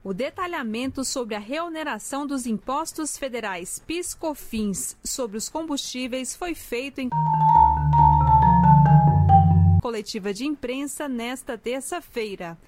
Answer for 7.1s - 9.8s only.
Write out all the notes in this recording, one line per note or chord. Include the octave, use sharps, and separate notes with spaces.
D#3 A#5
A5
D#3
A5
A#5
D2 A5
D3
A#5
D2 A5
A#5
C3
A5
F3 A#5
D3 A5
D#3 G#5
F#2
E3 G5
F#2